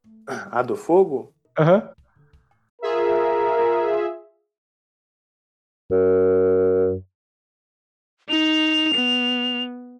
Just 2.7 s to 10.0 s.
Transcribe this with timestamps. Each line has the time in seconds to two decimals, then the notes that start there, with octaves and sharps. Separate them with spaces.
2.82 F4 G#4 A#4 E5
5.91 F#2
8.29 D#4 F7
8.94 B3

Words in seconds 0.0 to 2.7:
A do fogo? Aham. Uhum.